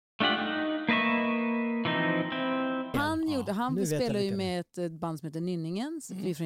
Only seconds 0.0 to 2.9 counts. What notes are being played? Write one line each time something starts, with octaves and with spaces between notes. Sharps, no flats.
A3 D4 F4 G4 F#5
D#4
A#3 B4 D#5 E5 C#6
E3 F3 C4 D#4
C4 E4